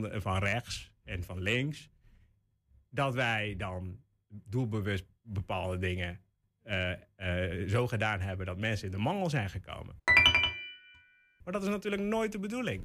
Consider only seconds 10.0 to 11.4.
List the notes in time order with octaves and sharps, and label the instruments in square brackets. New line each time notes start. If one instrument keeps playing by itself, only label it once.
[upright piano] B6
D7
F#7
D7
F#7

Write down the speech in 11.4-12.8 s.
Maar dat is natuurlijk nooit de bedoeling.